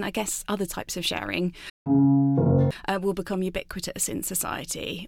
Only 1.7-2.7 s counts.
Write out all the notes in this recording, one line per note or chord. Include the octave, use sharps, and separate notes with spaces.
C#3
F#1